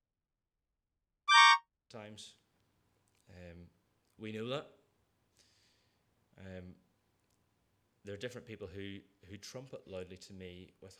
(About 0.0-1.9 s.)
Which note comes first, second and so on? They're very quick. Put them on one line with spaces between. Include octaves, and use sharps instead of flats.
D6 G6 A#5 C#6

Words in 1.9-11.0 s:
times. Um, we know that. Um, there are different people who, who trumpet loudly to me with